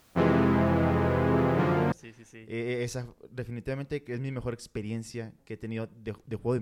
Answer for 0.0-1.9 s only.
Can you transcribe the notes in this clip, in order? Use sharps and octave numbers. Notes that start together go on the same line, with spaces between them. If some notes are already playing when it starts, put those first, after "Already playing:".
F2 C3 E3 G#3
F#2 D3 F3 A#3